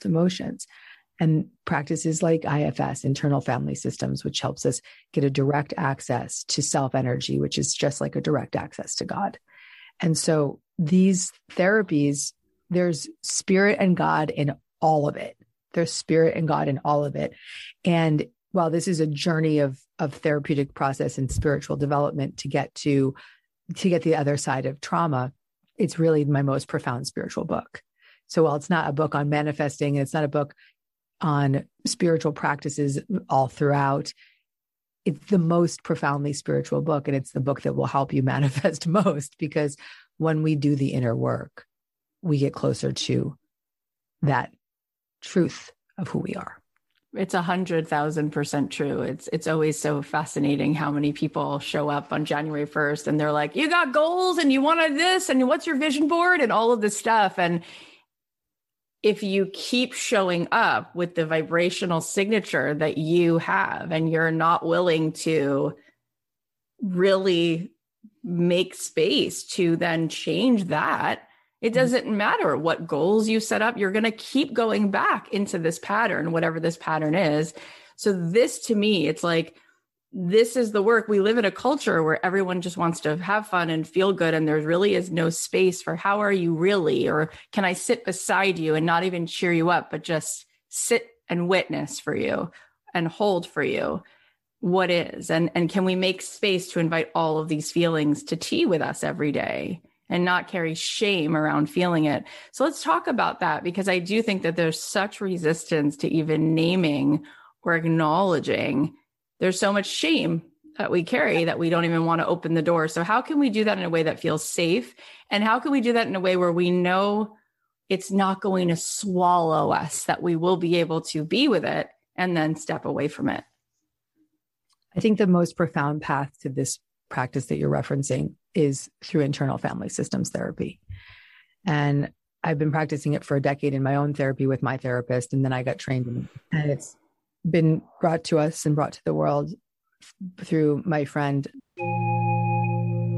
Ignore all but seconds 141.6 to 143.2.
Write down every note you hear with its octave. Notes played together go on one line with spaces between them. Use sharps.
A#2 F3 G#5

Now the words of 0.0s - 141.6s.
emotions. And practices like IFS, internal family systems, which helps us get a direct access to self energy, which is just like a direct access to God. And so these therapies, there's spirit and God in all of it. There's spirit and God in all of it. And while this is a journey of, of therapeutic process and spiritual development to get to, to get the other side of trauma, it's really my most profound spiritual book. So while it's not a book on manifesting, and it's not a book on spiritual practices all throughout, it's the most profoundly spiritual book. And it's the book that will help you manifest most because when we do the inner work, we get closer to that truth of who we are. It's a hundred thousand percent true. It's it's always so fascinating how many people show up on January first and they're like, "You got goals and you wanted this and what's your vision board and all of this stuff." And if you keep showing up with the vibrational signature that you have and you're not willing to really make space to then change that, it mm-hmm. doesn't matter what goals you set up, you're going to keep going back into this pattern, whatever this pattern is. So, this to me, it's like this is the work. We live in a culture where everyone just wants to have fun and feel good. And there really is no space for how are you really? Or can I sit beside you and not even cheer you up, but just sit and witness for you and hold for you what is? And, and can we make space to invite all of these feelings to tea with us every day? And not carry shame around feeling it. So let's talk about that because I do think that there's such resistance to even naming or acknowledging there's so much shame that we carry that we don't even want to open the door. So how can we do that in a way that feels safe? And how can we do that in a way where we know it's not going to swallow us, that we will be able to be with it and then step away from it? I think the most profound path to this practice that you're referencing is through internal family systems therapy. And I've been practicing it for a decade in my own therapy with my therapist. And then I got trained in it. And it's been brought to us and brought to the world through my friend